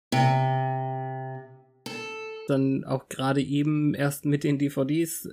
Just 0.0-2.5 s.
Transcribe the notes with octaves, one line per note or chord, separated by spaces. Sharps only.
C3
A4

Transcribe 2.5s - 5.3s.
dann auch gerade eben erst mit den DVDs